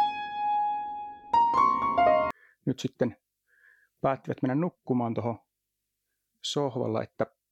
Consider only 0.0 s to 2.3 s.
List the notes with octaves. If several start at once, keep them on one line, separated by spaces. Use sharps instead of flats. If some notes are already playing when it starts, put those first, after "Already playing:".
Already playing: G#5
A#5
C6
C#6
C#6
F5
D#5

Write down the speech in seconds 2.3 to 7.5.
Nyt sitten päättivät mennä nukkumaan tuohon sohvalla, että